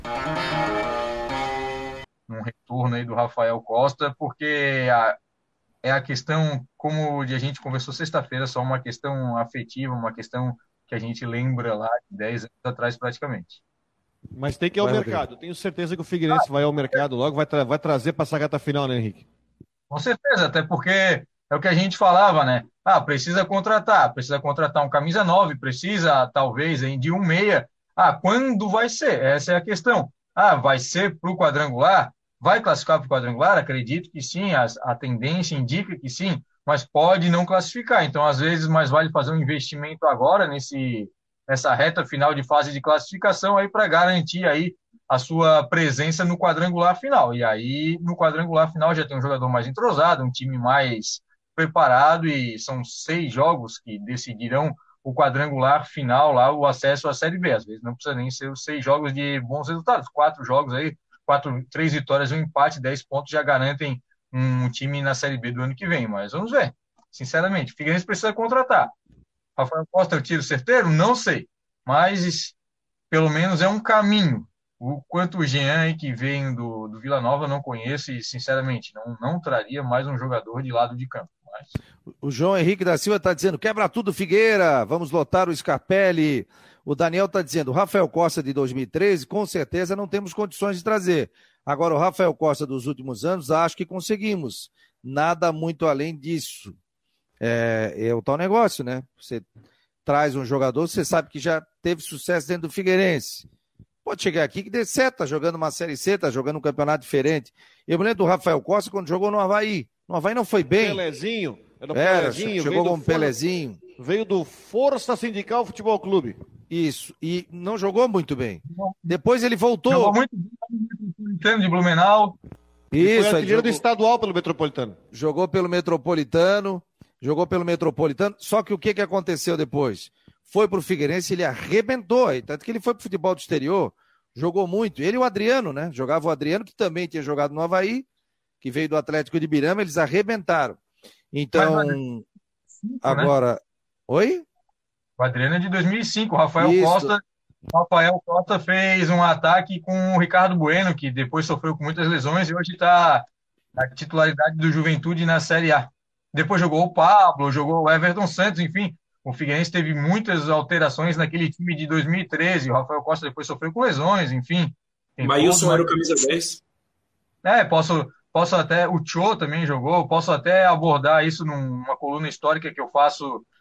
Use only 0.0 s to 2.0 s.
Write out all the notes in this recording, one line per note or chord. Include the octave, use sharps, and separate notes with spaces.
A#2
C3
D#3
C3 F3
A#2 D#3
G#2
A#2
C3